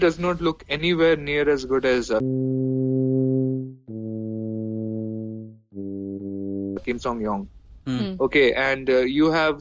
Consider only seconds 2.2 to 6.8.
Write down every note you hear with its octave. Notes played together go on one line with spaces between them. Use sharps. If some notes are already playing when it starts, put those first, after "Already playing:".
Already playing: C3
A2
G2
G2